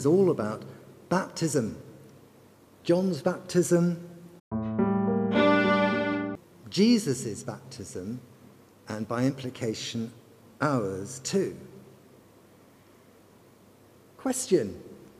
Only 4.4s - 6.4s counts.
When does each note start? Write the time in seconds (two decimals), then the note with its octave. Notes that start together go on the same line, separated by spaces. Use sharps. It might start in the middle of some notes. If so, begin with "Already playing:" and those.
4.51 A2
4.79 G3
5.07 A#3
5.36 G3 D4
5.64 G3
5.92 G3